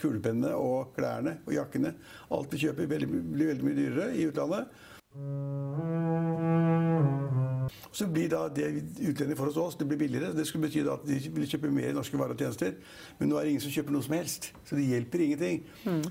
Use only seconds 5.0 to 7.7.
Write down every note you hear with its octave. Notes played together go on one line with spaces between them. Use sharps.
C#3
E3
E3
C#3
C3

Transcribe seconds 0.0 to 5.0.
Kulepennene og klærne og jakkene. Alt vi kjøper, blir veldig mye dyrere i utlandet.